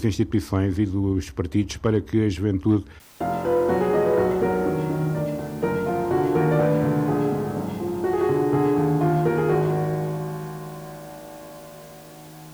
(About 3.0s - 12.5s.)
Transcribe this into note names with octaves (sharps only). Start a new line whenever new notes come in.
F1 F5
F3 B4
F#3 F#4
G#4
F1 D#5
B4
B1 F#4
F#3 A#4
D#3
D#3
D2 D5
D2
F#1 A#4
F3 F4
D3 F#4
D#2 A#4
D5
D2 B4
D3
A#1 G#4
G#2
F#1
F3
F3 F#4
G#4
F#4
D3
D3 G#4
D#2
D#2 F4
D#2 A#4
G#4
G#1 F#4